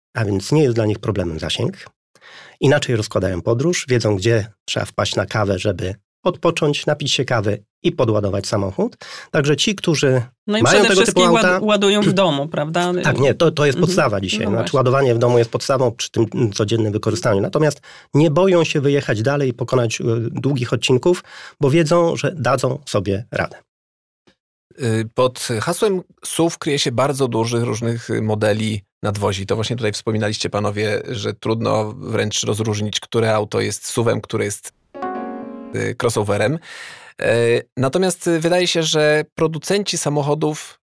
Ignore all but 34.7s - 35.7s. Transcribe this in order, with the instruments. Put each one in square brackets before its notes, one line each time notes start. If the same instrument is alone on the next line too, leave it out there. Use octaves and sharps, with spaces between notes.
[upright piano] C#4
[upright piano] G#3 C4 [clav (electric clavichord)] F#4
[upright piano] A#3 C#4